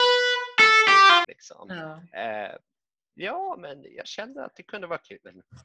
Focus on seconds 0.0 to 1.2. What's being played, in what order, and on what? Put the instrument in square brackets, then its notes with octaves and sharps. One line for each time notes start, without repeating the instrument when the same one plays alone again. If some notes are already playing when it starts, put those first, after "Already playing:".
Already playing: [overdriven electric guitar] B4
A4
G4
F4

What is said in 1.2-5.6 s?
Liksom. Ja. Eh, ja, men jag kände att det kunde vara kul.